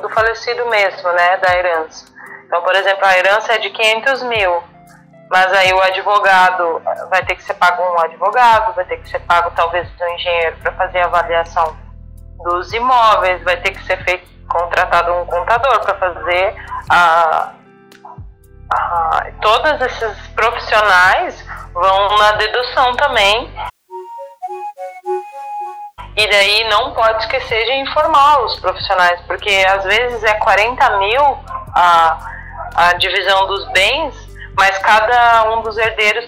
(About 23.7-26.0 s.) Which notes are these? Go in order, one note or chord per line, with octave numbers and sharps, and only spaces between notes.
F#4 A#5
C#5
F#5
F#4 G#5
C#5 F#5
F#4 G#5
C#5
F#4